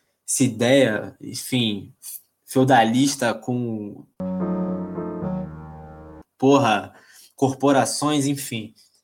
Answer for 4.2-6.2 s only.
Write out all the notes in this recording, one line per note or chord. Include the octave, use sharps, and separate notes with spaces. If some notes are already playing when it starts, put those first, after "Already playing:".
Already playing: F#2 F#3
F3 A3 D#4
F#2
F3 A3 D#4
D#2 F#3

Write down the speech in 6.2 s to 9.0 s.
porra, corporações, enfim.